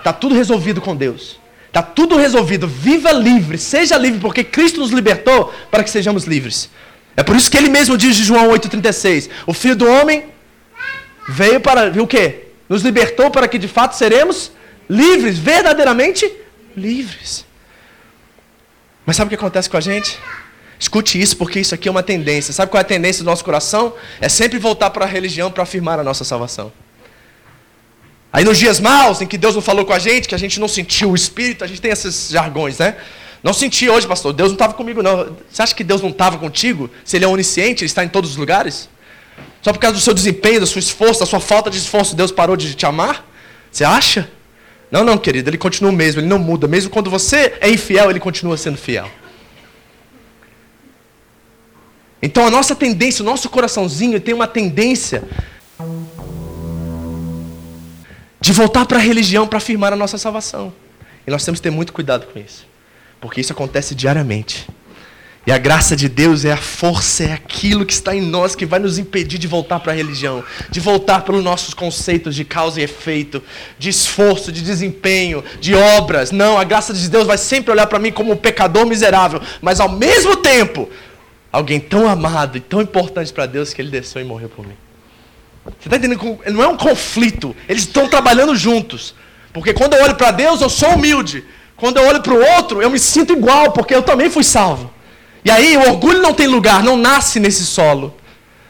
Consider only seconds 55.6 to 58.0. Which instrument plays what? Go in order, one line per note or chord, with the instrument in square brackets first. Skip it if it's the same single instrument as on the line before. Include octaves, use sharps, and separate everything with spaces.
[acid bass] E3
[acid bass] F#1 [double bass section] E2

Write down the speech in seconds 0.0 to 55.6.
Está tudo resolvido com Deus. Está tudo resolvido. Viva livre. Seja livre, porque Cristo nos libertou para que sejamos livres. É por isso que ele mesmo diz de João 8,36: O Filho do Homem veio para. Viu o quê? Nos libertou para que de fato seremos livres, verdadeiramente livres. Mas sabe o que acontece com a gente? Escute isso, porque isso aqui é uma tendência. Sabe qual é a tendência do nosso coração? É sempre voltar para a religião para afirmar a nossa salvação. Aí nos dias maus, em que Deus não falou com a gente, que a gente não sentiu o Espírito, a gente tem esses jargões, né? Não senti hoje, pastor. Deus não estava comigo, não. Você acha que Deus não estava contigo? Se Ele é onisciente, Ele está em todos os lugares? Só por causa do seu desempenho, do seu esforço, da sua falta de esforço, Deus parou de te amar? Você acha? Não, não, querido. Ele continua o mesmo. Ele não muda. Mesmo quando você é infiel, Ele continua sendo fiel. Então a nossa tendência, o nosso coraçãozinho tem uma tendência